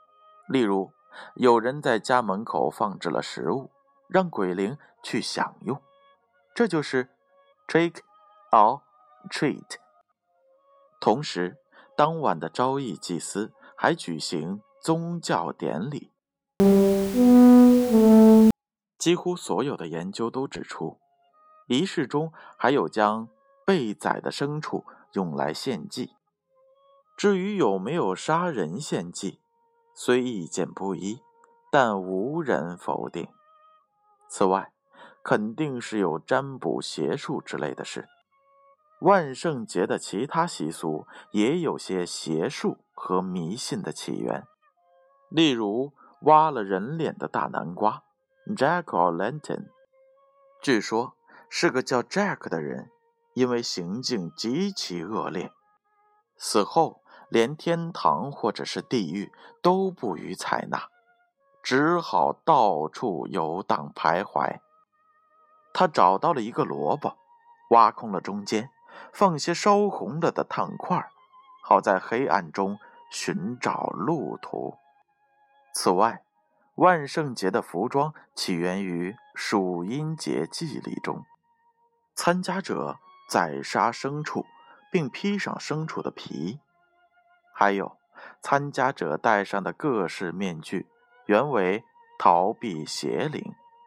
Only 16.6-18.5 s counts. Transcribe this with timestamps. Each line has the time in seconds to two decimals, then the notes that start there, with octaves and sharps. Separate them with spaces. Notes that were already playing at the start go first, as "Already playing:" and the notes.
Already playing: G3
17.15 B3
17.90 A3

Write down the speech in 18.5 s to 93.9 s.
几乎所有的研究都指出，仪式中还有将被宰的牲畜用来献祭。至于有没有杀人献祭，虽意见不一，但无人否定。此外，肯定是有占卜邪术之类的事。万圣节的其他习俗也有些邪术和迷信的起源，例如挖了人脸的大南瓜 （Jack o' Lantern），据说 是个叫 Jack 的人，因为行径极其恶劣，死后。连天堂或者是地狱都不予采纳，只好到处游荡徘徊。他找到了一个萝卜，挖空了中间，放些烧红了的炭块，好在黑暗中寻找路途。此外，万圣节的服装起源于属阴节祭礼中，参加者宰杀牲畜，并披上牲畜的皮。还有，参加者戴上的各式面具，原为逃避邪灵，